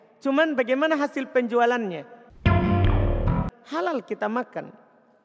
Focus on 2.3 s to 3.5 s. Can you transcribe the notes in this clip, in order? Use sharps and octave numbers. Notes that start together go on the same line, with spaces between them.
F#2 A3 F4
G2
D#1
E1